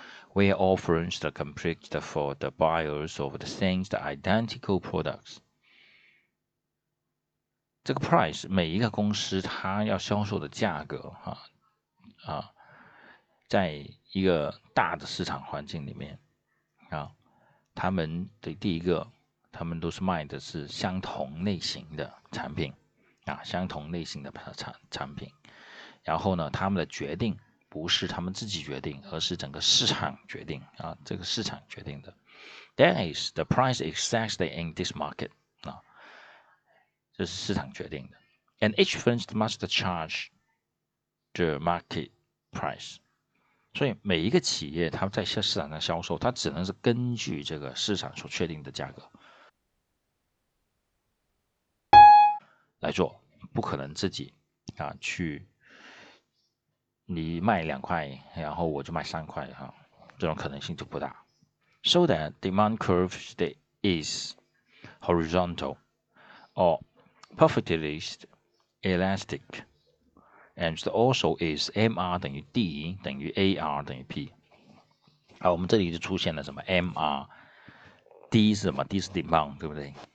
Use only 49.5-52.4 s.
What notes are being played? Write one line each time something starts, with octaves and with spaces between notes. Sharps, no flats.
G#5